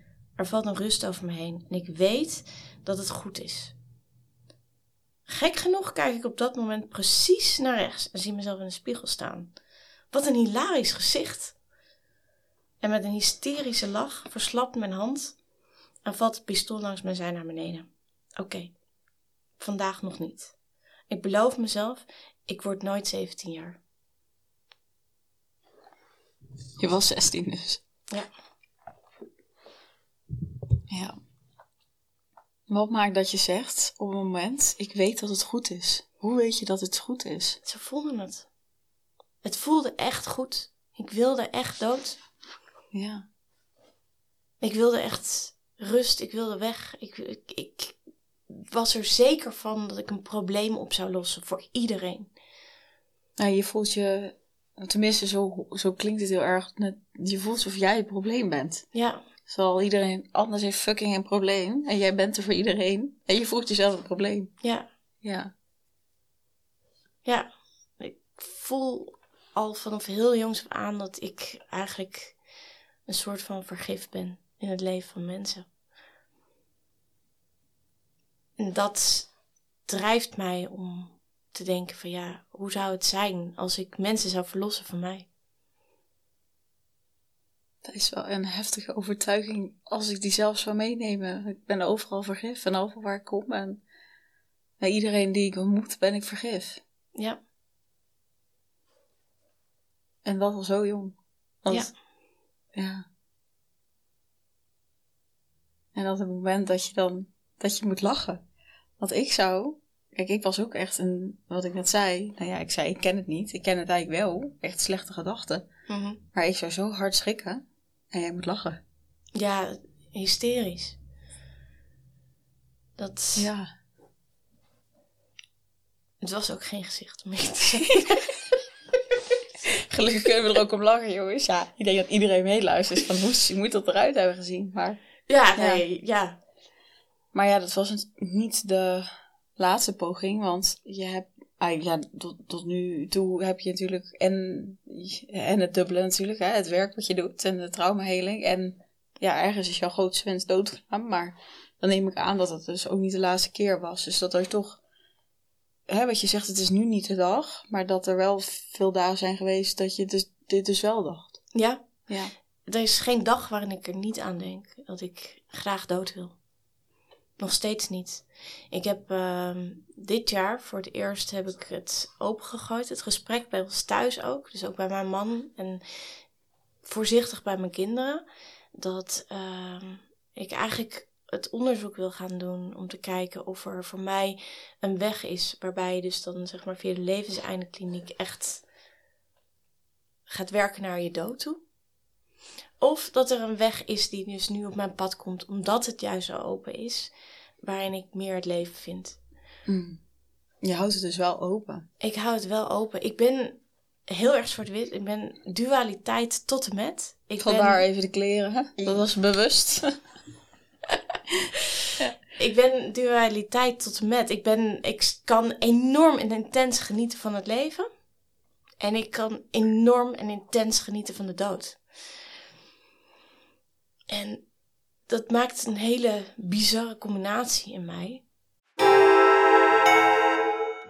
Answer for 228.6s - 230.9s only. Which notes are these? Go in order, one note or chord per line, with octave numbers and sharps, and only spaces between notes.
E4 G4 A4 C5 G#5 A#5
F#5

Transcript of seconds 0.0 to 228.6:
Er valt een rust over me heen en ik weet dat het goed is. Gek genoeg kijk ik op dat moment precies naar rechts en zie mezelf in de spiegel staan. Wat een hilarisch gezicht! En met een hysterische lach verslapt mijn hand en valt het pistool langs mijn zij naar beneden. Oké, vandaag nog niet. Ik beloof mezelf, ik word nooit 17 jaar. Je was 16 dus. Ja. Ja. Wat maakt dat je zegt op een moment, ik weet dat het goed is. Hoe weet je dat het goed is? Zo voelde het. Het voelde echt goed. Ik wilde echt dood. Ja. Ik wilde echt rust. Ik wilde weg. Ik, ik, ik was er zeker van dat ik een probleem op zou lossen voor iedereen. Nou, je voelt je, tenminste zo, zo klinkt het heel erg, net- je voelt alsof jij het probleem bent. Ja, Terwijl iedereen anders heeft fucking een probleem. En jij bent er voor iedereen. En je voelt jezelf een probleem. ja, Ja. ja. Ik voel al vanaf heel jongs af aan dat ik eigenlijk een soort van vergif ben in het leven van mensen. En dat drijft mij om te denken van ja, hoe zou het zijn als ik mensen zou verlossen van mij? Dat is wel een heftige overtuiging als ik die zelf zou meenemen. Ik ben overal vergif en overal waar ik kom. En bij iedereen die ik ontmoet ben ik vergif. Ja, En dat al zo jong. Want- Ja. Ja. En dat het moment dat je dan, dat je moet lachen. Want ik zou, kijk, ik was ook echt een, wat ik net zei. Nou ja, ik zei, ik ken het niet. Ik ken het eigenlijk wel. Echt slechte gedachten. Mhm. Maar ik zou zo hard schrikken. En jij moet lachen. Ja, hysterisch. Dat, Ja. Het was ook geen gezicht om te zeggen. Gelukkig kunnen we er ook om lachen, jongens. Ja, ik denk dat iedereen meeluistert. Van hoe je moet dat eruit hebben gezien. Maar, Ja, nee, ja. maar ja, dat was niet de laatste poging. Want je hebt, eigenlijk, ja, tot, tot nu toe heb je natuurlijk en, en het dubbele natuurlijk. Hè, het werk wat je doet en de traumaheling. En ja, ergens is jouw grootste wens doodgegaan. Maar dan neem ik aan dat het dus ook niet de laatste keer was. Dus dat er toch, hè, wat je zegt, het is nu niet de dag. Maar dat er wel veel dagen zijn geweest dat je dus, dit dus wel dacht. Ja, Ja. Er is geen dag waarin ik er niet aan denk dat ik graag dood wil. Nog steeds niet. Ik heb ehm, dit jaar voor het eerst heb ik het opengegooid. Het gesprek bij ons thuis ook. Dus ook bij mijn man. En voorzichtig bij mijn kinderen. Dat ehm, ik eigenlijk het onderzoek wil gaan doen om te kijken of er voor mij een weg is waarbij je dus dan zeg maar via de levenseindekliniek echt gaat werken naar je dood toe. Of dat er een weg is die dus nu op mijn pad komt, omdat het juist zo open is, waarin ik meer het leven vind. Mm. Je houdt het dus wel open. Ik hou het wel open. Ik ben heel erg zwart-wit. Ik ben dualiteit tot en met. Ik ben, Vandaar even de kleren. hè? Dat was bewust. ik ben dualiteit tot en met. Ik, ben, ik kan enorm en intens genieten van het leven. En ik kan enorm en intens genieten van de dood. En dat maakt een hele bizarre combinatie in mij.